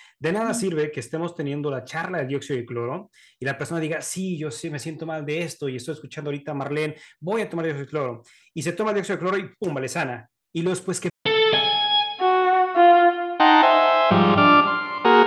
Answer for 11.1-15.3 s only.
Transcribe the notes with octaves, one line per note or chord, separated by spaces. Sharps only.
A4
G#5
F#4
F4
D#4 F#5 G5 A5 A#5 C6
C5 E5 G#5
G#2 F3 G3
D4 D6 F6
C6
A#3 F#4 G#4 A#4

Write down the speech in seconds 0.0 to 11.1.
de nada sirve que estemos teniendo la charla del dióxido de cloro y la persona diga, sí, yo sí me siento mal de esto y estoy escuchando ahorita a Marlene, voy a tomar dióxido de cloro, y se toma el dióxido de cloro y pum, vale sana y luego después, ¿qué